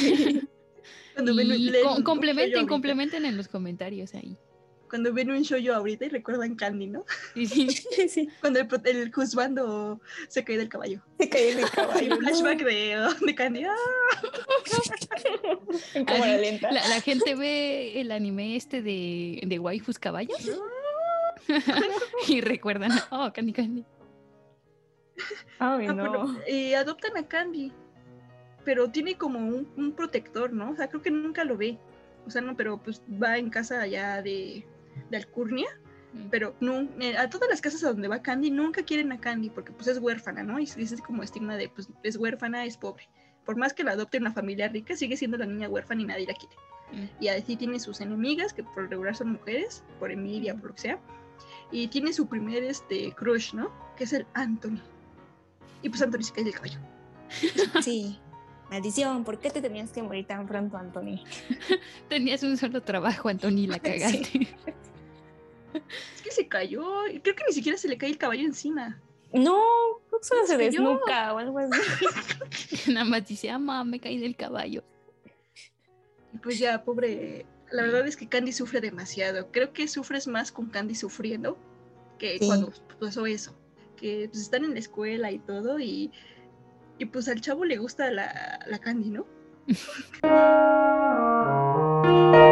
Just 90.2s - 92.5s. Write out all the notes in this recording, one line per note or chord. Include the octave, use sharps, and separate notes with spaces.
C#4 D#4
A#3
C#3
D#3
F4
A#4 D#5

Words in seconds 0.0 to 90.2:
Cuando ven- Y leen co- un- un complementen, complementen en los comentarios ahí. Cuando ven un show ahorita y recuerdan Candy, ¿no? Sí, sí. sí, Cuando el, el juzgando se cae del caballo. se cayó del Hay caballo. un flashback de, de Candy. ¡ah! En cámara lenta. La, la gente ve el anime este de, de waifus caballos y recuerdan, oh, Candy Candy. Ay, Ah, no. pero, eh, adoptan a Candy, pero tiene como un, un protector, ¿no? O sea, creo que nunca lo ve. O sea, no, pero pues va en casa allá de, de Alcurnia, Mm. pero no, eh, a todas las casas a donde va Candy nunca quieren a Candy porque pues es huérfana, ¿no? Y es como estigma de pues es huérfana, es pobre. Por más que la adopte una familia rica, sigue siendo la niña huérfana y nadie la quiere. Mm. Y así tiene sus enemigas, que por regular son mujeres, por envidia, por lo que sea. Y tiene su primer este, crush, ¿no? Que es el Anthony. Y pues Anthony se cae del caballo. Sí. Maldición, ¿por qué te tenías que morir tan pronto, Anthony? Tenías un solo trabajo, Anthony, la cagaste. Es que se cayó. Creo que ni siquiera se le cae el caballo encima. No, creo que solo se Se desnuca o algo así. Nada más dice, ah, ma, me caí del caballo. Y pues ya, pobre. La verdad es que Candy sufre demasiado. Creo que sufres más con Candy sufriendo que Sí. cuando pasó eso. Que pues están en la escuela y todo y, y pues al chavo le gusta la, la Candy, ¿no?